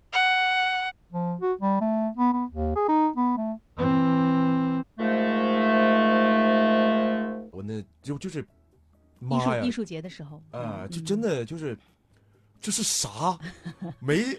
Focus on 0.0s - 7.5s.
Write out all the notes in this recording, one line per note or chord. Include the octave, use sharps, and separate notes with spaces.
F#5
F3
F#4
G3
A3
B3
B3
D#2
G#4
D#4
B3
A3
E3 C4
G#2 D#3 F3 G#3 A3